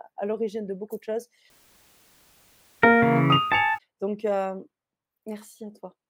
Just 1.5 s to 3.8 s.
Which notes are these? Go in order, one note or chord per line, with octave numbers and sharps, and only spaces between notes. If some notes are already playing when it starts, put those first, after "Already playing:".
A#3 A#4
C#3 E3
D#6 F7
G#5 A5 C#7 F7